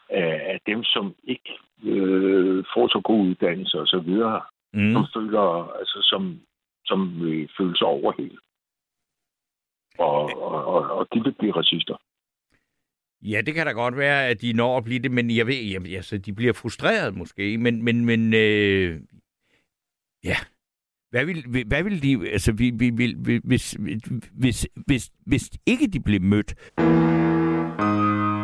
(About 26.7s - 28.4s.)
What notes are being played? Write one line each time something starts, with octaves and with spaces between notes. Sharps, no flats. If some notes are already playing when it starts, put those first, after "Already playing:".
E2 E3 A#3
G#2 D#6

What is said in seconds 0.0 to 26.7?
af, dem, som ikke øh, får så god uddannelse og så videre, Mm. som føler, altså som, som øh, føler sig overhældet. Og, og, og, og de vil blive racister. Ja, det kan da godt være, at de når at blive det, men jeg ved, jamen, altså, de bliver frustreret måske, men, men, men øh, ja, hvad vil, hvad vil de, altså, vi, vi, vi, vi- hvis, hvis, hvis, hvis ikke de blev mødt